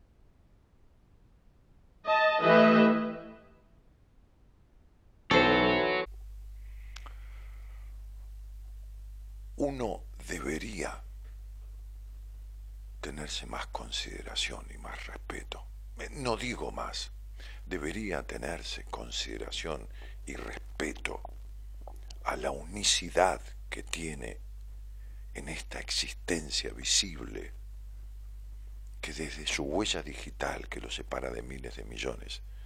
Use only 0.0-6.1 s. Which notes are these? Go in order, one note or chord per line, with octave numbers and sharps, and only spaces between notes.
D#5 A5
E3 A3 G4 B4 D#5 E5
B1 E3 F#4 A4 C5 C#5